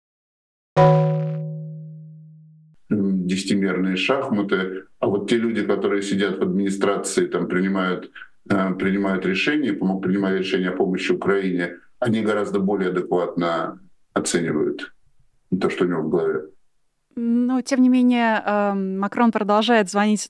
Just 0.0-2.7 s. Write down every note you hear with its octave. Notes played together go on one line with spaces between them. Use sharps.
D#3 F#4 C#5 F#5 B5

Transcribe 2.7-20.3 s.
десятимерные шахматы. А вот те люди, которые сидят в администрации, там принимают, принимают решения, принимают решения о помощи Украине, они гораздо более адекватно оценивают то, что у него в голове. Но, тем не менее, эм, Макрон продолжает звонить.